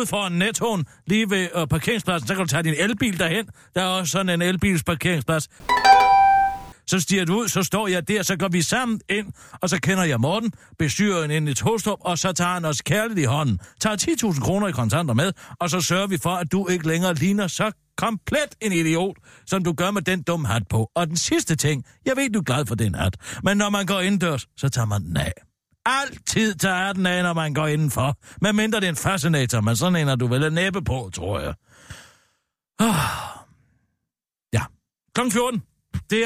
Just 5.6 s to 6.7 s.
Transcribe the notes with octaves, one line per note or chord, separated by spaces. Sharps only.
B5
A5
G5
B4
G5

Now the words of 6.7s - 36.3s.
Så stiger du ud, så står jeg der, så går vi sammen ind, og så kender jeg Morten, bestyrer ind i togstop, og så tager han os kærligt i hånden. Tager 10.000 kroner i kontanter med, og så sørger vi for, at du ikke længere ligner så komplet en idiot, som du gør med den dumme hat på. Og den sidste ting, jeg ved, du er glad for den hat, men når man går indendørs, så tager man den af. Altid tage den af, når man går indenfor. Med mindre det er en fascinator, men sådan en er du vel næppe på, tror jeg. Ah. Ja. Klokken 14. Det